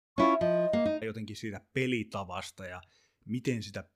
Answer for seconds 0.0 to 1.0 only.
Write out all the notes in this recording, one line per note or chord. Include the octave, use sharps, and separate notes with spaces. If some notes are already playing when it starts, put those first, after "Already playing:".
C#4 E4 F4 C#6
F3 D#5
A#3
D#4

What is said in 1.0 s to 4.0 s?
jotenkin siitä pelitavasta ja miten, sitä,